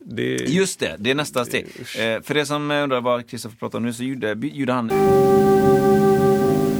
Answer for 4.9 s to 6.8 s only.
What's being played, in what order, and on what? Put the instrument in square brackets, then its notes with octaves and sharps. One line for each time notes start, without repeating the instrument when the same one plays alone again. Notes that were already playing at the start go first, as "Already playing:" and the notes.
Already playing: [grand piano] G#1 [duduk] G4
[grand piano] F#2 C#3
G#1
F#2 C#3
G#1
F#2 C#3
G#1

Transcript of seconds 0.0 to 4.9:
Det, Just det, det är nästa steg. Eh, för det som eh, undrar vad Kristoffer pratar om nu så gjorde, gjorde han